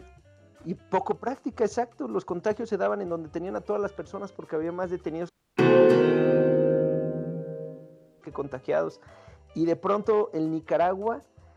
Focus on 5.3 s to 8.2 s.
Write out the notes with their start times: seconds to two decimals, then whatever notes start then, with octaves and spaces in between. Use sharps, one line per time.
5.58 E2 C3 E3 G#3 A3 F#4
5.89 C3 D#3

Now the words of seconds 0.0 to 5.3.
más y poco práctica, exacto. Los contagios se daban en donde tenían a todas las personas porque había más detenidos